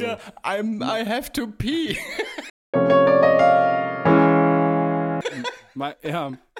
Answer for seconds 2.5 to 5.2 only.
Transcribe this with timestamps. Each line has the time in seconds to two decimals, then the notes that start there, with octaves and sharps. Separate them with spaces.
2.74 C3 F3 A3 C#4 C#5
2.90 C#5
3.07 D5
3.23 D#5
3.39 F5
4.05 E3 G#3 C#4